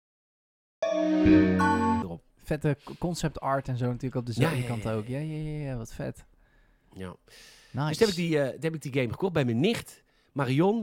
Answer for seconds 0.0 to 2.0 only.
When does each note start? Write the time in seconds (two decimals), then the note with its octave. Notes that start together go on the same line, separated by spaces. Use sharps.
0.82 F#3 D#4 D#5 E5
1.25 F#2
1.59 A#3 A5 C#6 F#6